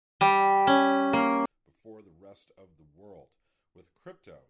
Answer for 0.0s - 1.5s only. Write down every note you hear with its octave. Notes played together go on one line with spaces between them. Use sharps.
G3 G4
C#4
A#3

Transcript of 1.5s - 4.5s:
before the rest of the world. With crypto,